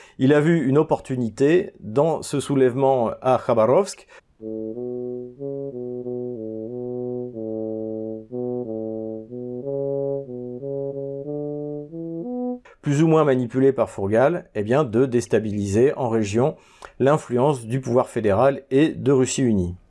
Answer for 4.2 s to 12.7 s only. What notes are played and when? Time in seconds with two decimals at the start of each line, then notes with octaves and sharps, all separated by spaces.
4.41 A2
4.74 B2
5.39 C#3
5.72 B2
6.04 B2
6.36 A2
6.69 B2
7.34 A2
8.32 B2
8.65 A2
9.30 B2
9.63 C#3
10.27 B2
10.60 C#3
10.93 C#3
11.25 D3
11.91 E3
12.23 B3